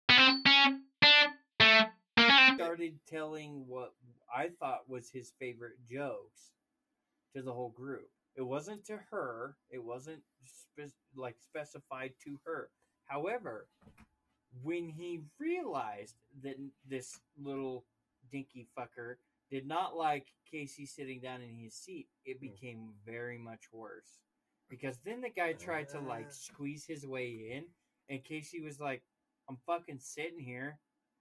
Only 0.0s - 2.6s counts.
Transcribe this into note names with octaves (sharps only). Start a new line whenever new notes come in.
B3
C4
C#4
D4
A3
A#3
C#4
C4